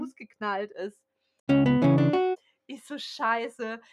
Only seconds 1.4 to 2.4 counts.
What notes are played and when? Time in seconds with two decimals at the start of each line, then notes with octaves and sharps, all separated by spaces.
1.49 C#2 C#4
1.66 B3
1.82 C#3 E3 C#4
1.98 D4
2.13 F#4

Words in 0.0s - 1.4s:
Fuß geknallt ist.